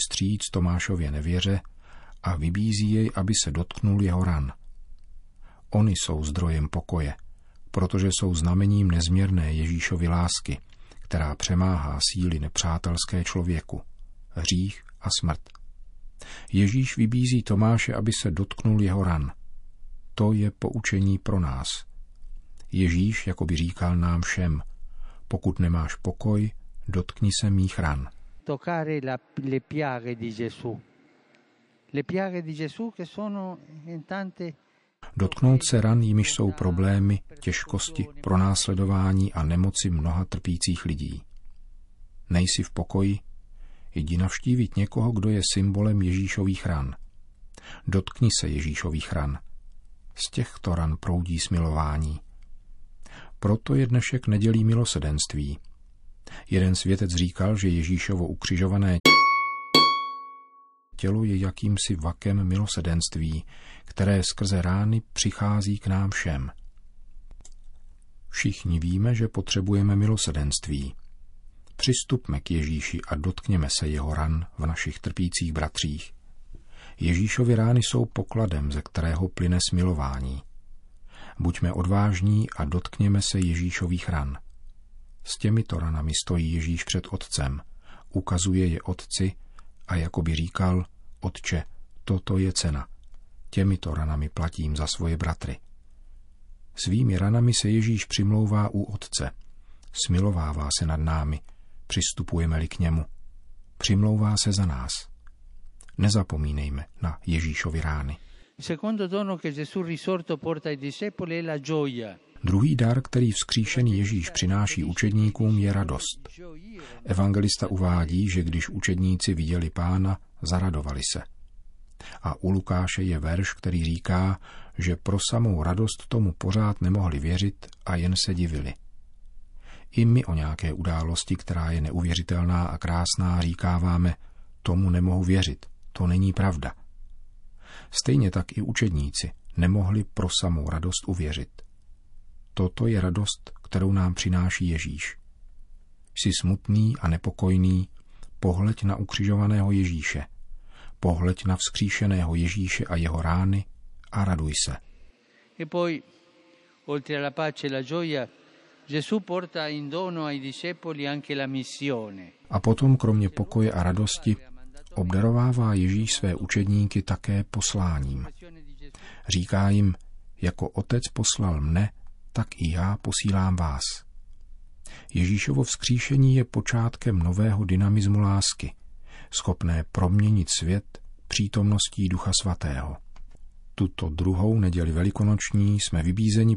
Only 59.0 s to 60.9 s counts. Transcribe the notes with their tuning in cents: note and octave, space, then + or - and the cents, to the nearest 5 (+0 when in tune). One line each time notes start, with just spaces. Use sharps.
C#6 +5
C#6 +10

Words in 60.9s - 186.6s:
tělo je jakýmsi vakem milosedenství, které skrze rány přichází k nám všem– Všichni víme, že potřebujeme milosedenství. Přistupme k Ježíši a dotkněme se jeho ran v našich trpících bratřích. Ježíšovi rány jsou pokladem, ze kterého plyne smilování. Buďme odvážní a dotkněme se Ježíšových ran. S těmito ranami stojí Ježíš před Otcem, ukazuje je Otci a jako by říkal, Otče, toto je cena. Těmito ranami platím za svoje bratry. Svými ranami se Ježíš přimlouvá u Otce. Smilovává se nad námi, přistupujeme-li k němu. Přimlouvá se za nás. Nezapomínejme na Ježíšovi rány. Druhý dar, který vzkříšený Ježíš přináší učedníkům, je radost. Evangelista uvádí, že když učedníci viděli pána, zaradovali se– a u Lukáše je verš, který říká, že pro samou radost tomu pořád nemohli věřit a jen se divili. I my o nějaké události, která je neuvěřitelná a krásná, říkáváme, tomu nemohu věřit, to není pravda. Stejně tak i učedníci nemohli pro samou radost uvěřit. Toto je radost, kterou nám přináší Ježíš. Jsi smutný a nepokojný, pohleď na ukřižovaného Ježíše– Pohleď na vzkříšeného Ježíše a jeho rány a raduj se. E poi, oltre alla pace e la gioia, Gesù porta in dono ai discepoli anche la missione. A potom, kromě pokoje a radosti, obdarovává Ježíš své učedníky také posláním. Říká jim, jako otec poslal mne, tak i já posílám vás. Ježíšovo vzkříšení je počátkem nového dynamismu lásky– schopné proměnit svět přítomností Ducha Svatého. Tuto druhou neděli velikonoční jsme vybízeni